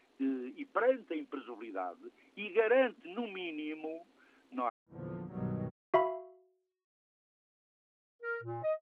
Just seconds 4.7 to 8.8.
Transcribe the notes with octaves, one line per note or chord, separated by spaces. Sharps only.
E2 A#2 D3 F3
B1 G2 B2 D#3 F#3 G3
F#4 E5 F5 B5
A#4
A#2
D#5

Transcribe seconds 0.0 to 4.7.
eh, e perante a imprevisibilidade e garante, no mínimo, não